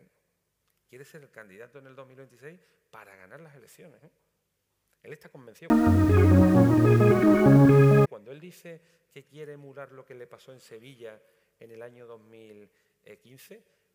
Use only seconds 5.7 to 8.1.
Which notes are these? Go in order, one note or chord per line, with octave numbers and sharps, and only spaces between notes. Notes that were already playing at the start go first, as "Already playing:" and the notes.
Already playing: A#3 D#4
F#2
F#2 G#4
F#4
D#4
F#3 C#4
D#4
A#2 C#4
D#4
A#2
G#4
G#3 G#4
F#4
G#3 D#4
F#4
C#3 C#4
C#3 G#4
G#3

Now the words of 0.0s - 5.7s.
¿eh? Quiere ser el candidato en el 2026 para ganar las elecciones. ¿eh? Él está convencido.